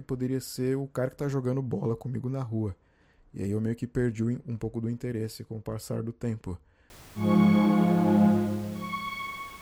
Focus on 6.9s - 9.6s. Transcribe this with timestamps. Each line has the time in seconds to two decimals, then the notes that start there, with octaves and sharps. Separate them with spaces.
7.14 G#2 F3 G#3 C#6
8.72 C#6